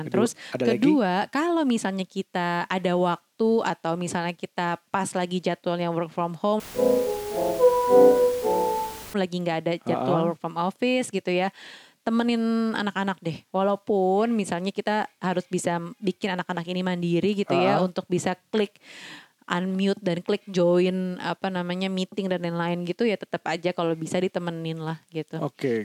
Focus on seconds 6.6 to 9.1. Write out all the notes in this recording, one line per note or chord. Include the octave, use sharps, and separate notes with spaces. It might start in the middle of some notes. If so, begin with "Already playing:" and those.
A#2 F3 G#3 C4 B4
G#4
A2 F3 A3
B4
F2 D3 G3 B3
A2 F#3 B3 A4